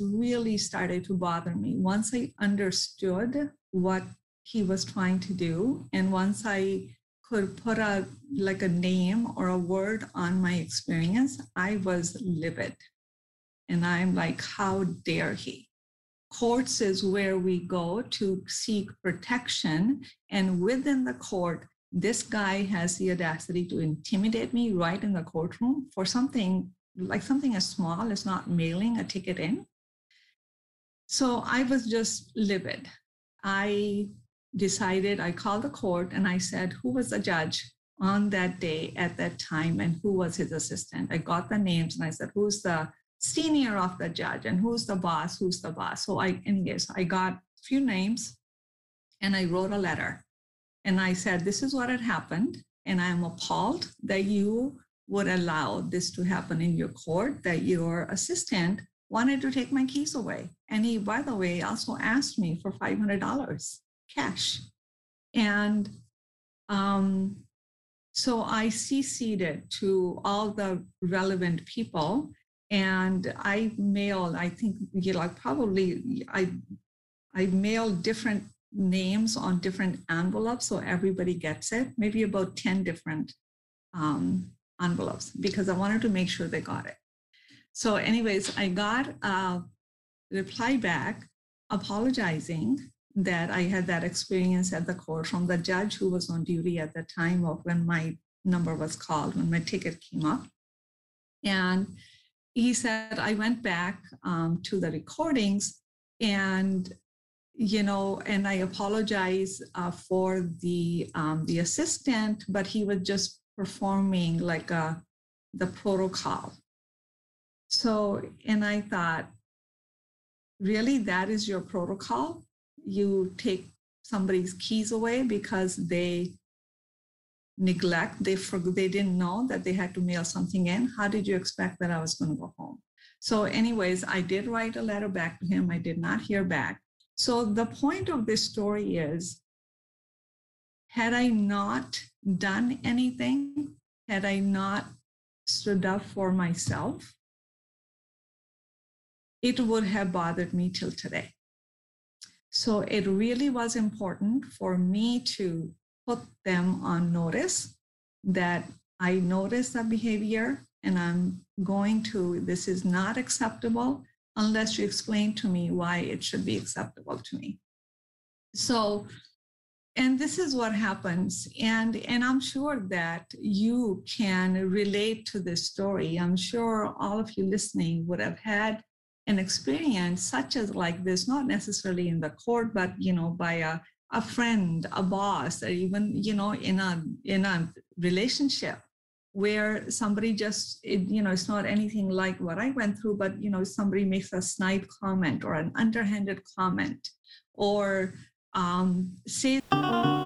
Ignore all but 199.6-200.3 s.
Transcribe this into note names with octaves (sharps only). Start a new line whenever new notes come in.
D3 G4
F#4
A#3 F4
D3 F#4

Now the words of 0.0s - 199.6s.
really started to bother me once i understood what he was trying to do and once i could put a like a name or a word on my experience i was livid And I'm like, how dare he? Courts is where we go to seek protection. And within the court, this guy has the audacity to intimidate me right in the courtroom for something like something as small as not mailing a ticket in. So I was just livid. I decided, I called the court and I said, who was the judge on that day at that time and who was his assistant? I got the names and I said, who's the senior of the judge and who's the boss? Who's the boss? So I, anyways, I got a few names and I wrote a letter and I said, This is what had happened. And I am appalled that you would allow this to happen in your court, that your assistant wanted to take my keys away. And he, by the way, also asked me for $500 cash. And um, so I CC'd it to all the relevant people. And I mailed, I think, you know, probably I I mailed different names on different envelopes so everybody gets it, maybe about 10 different um, envelopes because I wanted to make sure they got it. So, anyways, I got a reply back apologizing that I had that experience at the court from the judge who was on duty at the time of when my number was called, when my ticket came up. And he said, I went back um, to the recordings and you know, and I apologize uh, for the um, the assistant, but he was just performing like a uh, the protocol. So, and I thought, really, that is your protocol? You take somebody's keys away because they neglect, they forgot, they didn't know that they had to mail something in. How did you expect that I was going to go home? So, anyways, I did write a letter back to him. I did not hear back. So the point of this story is had I not done anything, had I not stood up for myself, it would have bothered me till today. So it really was important for me to put them on notice that I noticed that behavior and I'm going to, this is not acceptable unless you explain to me why it should be acceptable to me. So, and this is what happens. And and i'm sure that you can relate to this story. I'm sure all of you listening would have had an experience such as like this not necessarily in the court but you know by a, a friend a boss or even you know in a in a relationship where somebody just it, you know it's not anything like what i went through but you know somebody makes a snide comment or an underhanded comment or um, say